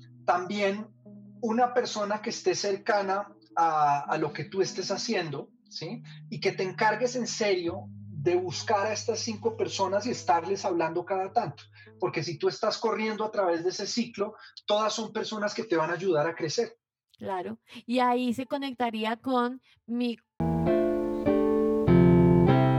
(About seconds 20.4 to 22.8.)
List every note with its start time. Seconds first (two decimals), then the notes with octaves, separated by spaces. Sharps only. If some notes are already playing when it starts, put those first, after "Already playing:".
Already playing: E2 E3 A#3
20.66 A3 D4 F4 C5 E5
21.26 A3 D4 G4 D5
21.87 D2 C3 F3
22.47 C3 G3 C4 E4 G4